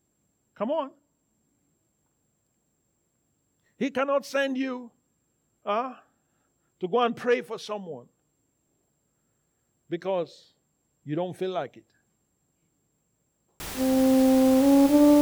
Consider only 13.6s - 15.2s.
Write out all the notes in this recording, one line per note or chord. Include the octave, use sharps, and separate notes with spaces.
C4
C#4
D4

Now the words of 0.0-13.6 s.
Come on. He cannot send you huh, to go and pray for someone because you don't feel like it.